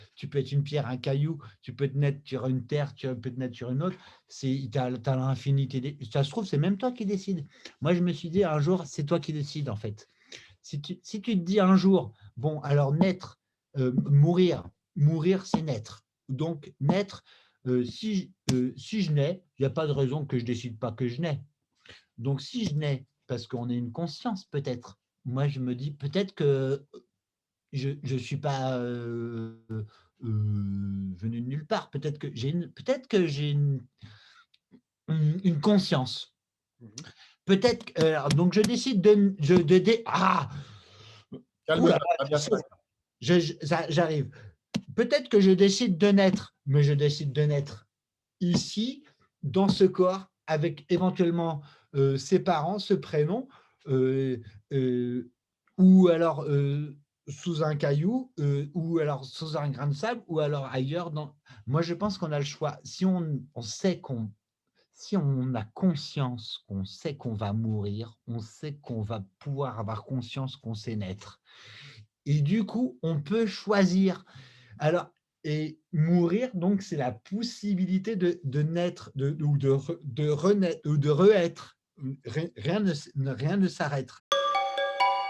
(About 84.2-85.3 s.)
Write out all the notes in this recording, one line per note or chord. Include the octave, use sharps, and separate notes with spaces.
C#5 D6
G5
C#5
G5 B5